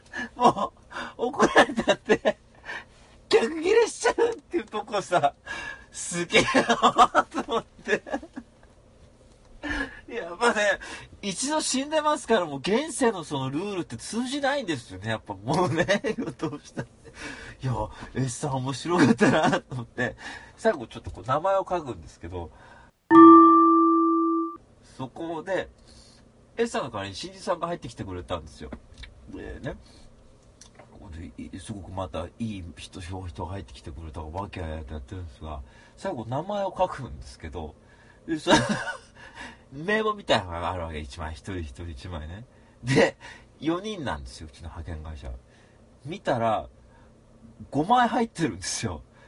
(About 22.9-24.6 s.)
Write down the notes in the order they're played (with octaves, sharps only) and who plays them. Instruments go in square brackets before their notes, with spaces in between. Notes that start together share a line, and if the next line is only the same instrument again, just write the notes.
[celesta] E4 D6